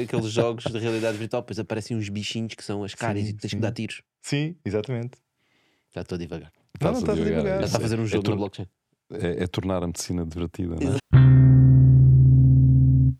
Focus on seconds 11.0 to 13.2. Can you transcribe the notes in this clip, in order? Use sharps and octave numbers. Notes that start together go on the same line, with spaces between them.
D2 C3 B3 C4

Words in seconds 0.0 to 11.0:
aqueles jogos de realidade virtual, depois aparecem uns bichinhos que são as caras Sim, e tens sim. que dar tiros. Sim, exatamente. Já estou devagar. Não, não Estás estás a divagar. divagar. Já está a fazer um É jogo tu- na blockchain. É, é tornar a medicina divertida, não é?